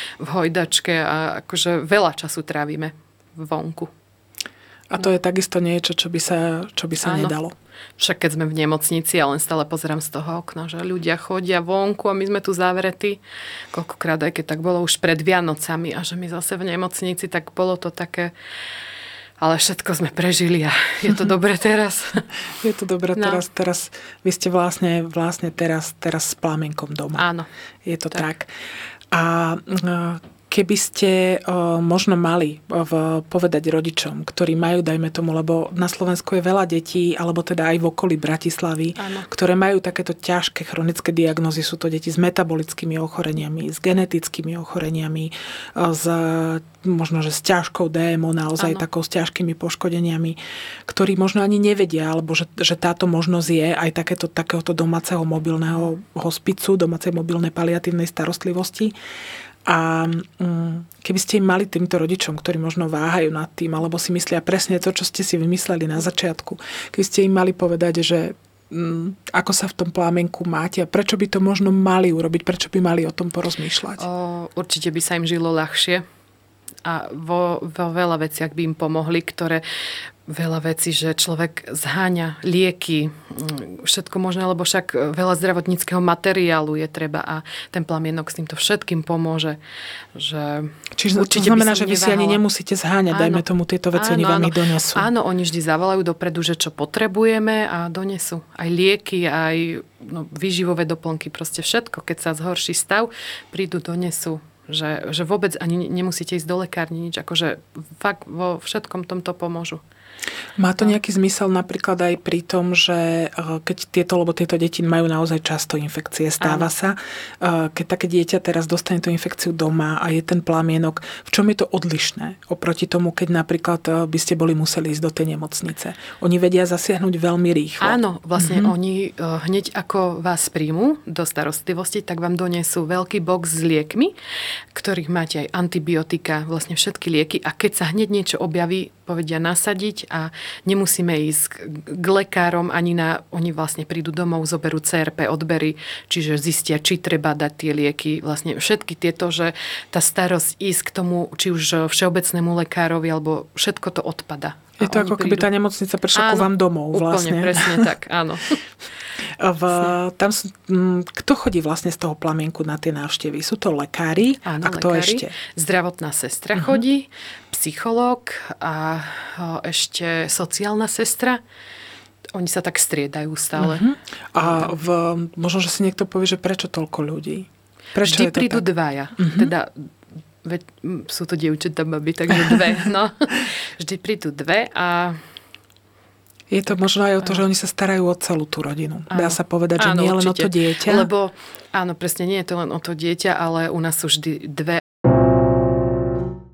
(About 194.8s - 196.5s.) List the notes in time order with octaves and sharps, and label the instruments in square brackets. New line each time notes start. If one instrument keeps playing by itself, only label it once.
[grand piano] C2 A#2 F#3 C4